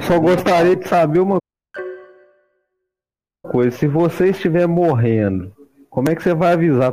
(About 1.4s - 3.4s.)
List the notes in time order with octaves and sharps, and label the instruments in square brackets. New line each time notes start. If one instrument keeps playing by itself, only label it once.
[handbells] F#4 C5 D5 F#6 G6